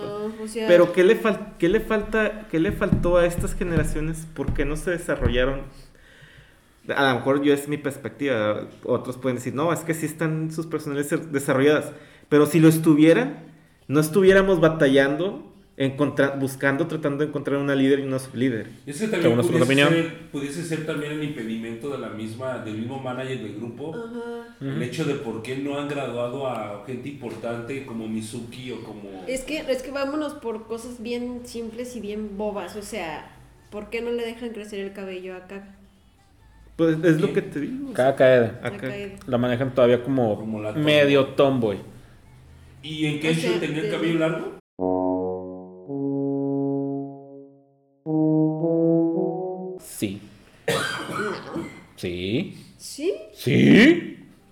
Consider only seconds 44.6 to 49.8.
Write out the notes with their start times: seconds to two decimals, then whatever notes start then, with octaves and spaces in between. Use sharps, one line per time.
44.80 F#2
45.89 C#3
48.06 D#3
48.62 E3
49.15 F#3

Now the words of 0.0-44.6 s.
No, o sea. Pero ¿qué le, fal- qué le falta, qué le faltó a estas generaciones? ¿Por qué no se desarrollaron? A lo mejor yo es mi perspectiva. Otros pueden decir, no, es que sí están sus personalidades desarrolladas. Pero si lo estuvieran, no estuviéramos batallando, buscando, tratando de encontrar una líder y una sublíder. Y es que también pudiese opinión. ser, pudiese ser también el impedimento de la misma, del mismo manager del grupo. Ajá. El hecho de por qué no han graduado a gente importante como Mizuki o como... Es que, es que vámonos por cosas bien simples y bien bobas. O sea, ¿por qué no le dejan crecer el cabello acá? Pues es lo que te digo. Cada caída. Acá. La manejan todavía como, Como la medio tomboy. ¿Y en Kensho sea, tenía el de- cabello largo?